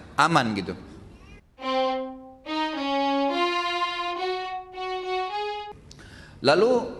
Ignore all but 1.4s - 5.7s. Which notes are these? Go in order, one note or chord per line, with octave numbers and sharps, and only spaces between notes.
C4
D#4
C#4
F4
F#4
F#4
F#4
G#4